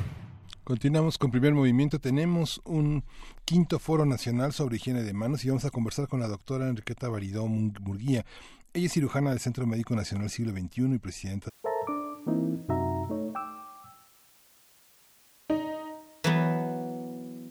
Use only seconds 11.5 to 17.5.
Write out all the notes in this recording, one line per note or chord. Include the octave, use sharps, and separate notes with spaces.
A4 A#4 C5 E5 A5 A#5
D4 D6
E3 A#3 C4 D#4 E4
F#2 C3 D#4 F#4 E5 A#5
A3 D#4 C#5
G5 D6 E6
D#4
E3 F#3 B3